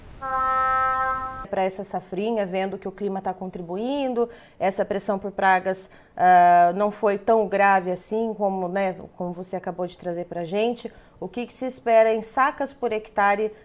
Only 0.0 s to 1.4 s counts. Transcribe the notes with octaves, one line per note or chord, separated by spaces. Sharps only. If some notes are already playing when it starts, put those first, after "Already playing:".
C4